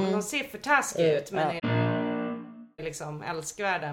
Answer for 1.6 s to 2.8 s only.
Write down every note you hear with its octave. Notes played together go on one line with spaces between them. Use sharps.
A#2 F3 A#3 D4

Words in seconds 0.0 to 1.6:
Ja. De ser för taskiga ut men Ja.